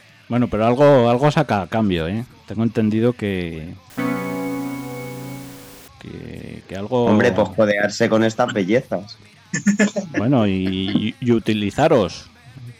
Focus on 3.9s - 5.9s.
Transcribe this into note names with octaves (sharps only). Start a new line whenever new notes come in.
C3 F#3 B3 C#4 B4 C#7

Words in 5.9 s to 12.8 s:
que, que algo... Hombre, pues jodearse con estas bellezas. Bueno, y, y utilizaros.